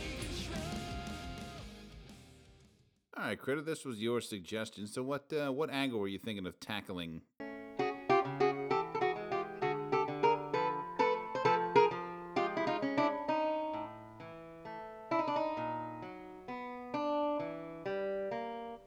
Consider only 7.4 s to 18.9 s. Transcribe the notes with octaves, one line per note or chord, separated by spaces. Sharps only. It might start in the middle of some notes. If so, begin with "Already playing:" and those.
Already playing: A3 C#4
C#4 F#4 G#4
F4 G4
C#3
F#4 G#4
E3 G4 A4
A4
F#4 G#4
G#3
F4 G4
D3 F#4 G#4
G4 A4
D3
G#4 A#4
F3 A4 B4
A3 A4 B4
C5
F3 A4 B4
G#4 A#4
F3
G#3 F4 G4
E4
D#4 F4
C#4
D4 E4
C#4 D#4
A2
E3
A3
D4 E4
D#4
D4
D#4
A#2
F#3
B3
D4
E3
G3
A#3